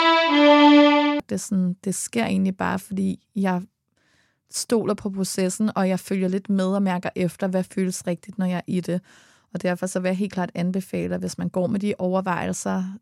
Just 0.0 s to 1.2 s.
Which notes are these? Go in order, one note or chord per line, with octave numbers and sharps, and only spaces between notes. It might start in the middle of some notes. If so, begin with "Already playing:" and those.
Already playing: E4
D4